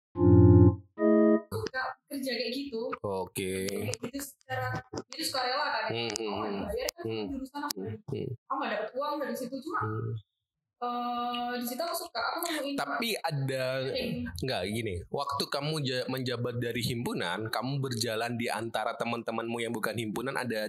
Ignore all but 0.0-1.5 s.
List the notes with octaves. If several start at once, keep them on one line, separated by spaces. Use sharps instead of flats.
F#2 A2 F3 C#4 D4 F4
A3 E4 G#4 D#5